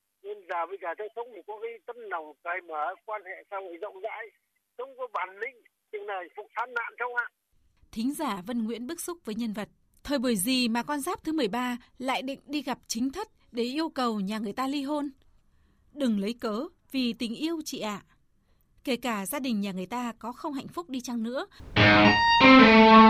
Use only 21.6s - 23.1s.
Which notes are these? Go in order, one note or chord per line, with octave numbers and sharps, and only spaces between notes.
G#2
A#5
C4
A3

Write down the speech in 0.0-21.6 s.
Nên giờ bây giờ tôi sống thì có cái tấm lòng cởi mở quan hệ xã hội rộng rãi. Sống có bản lĩnh chừng này phục sát nạn không ạ thính giả Vân Nguyễn bức xúc với nhân vật thời buổi gì mà con giáp thứ 13 lại định đi gặp chính thất để yêu cầu nhà người ta ly hôn đừng lấy cớ, vì tình yêu chị ạ à. Kể cả gia đình nhà người ta có không hạnh phúc đi chăng nữa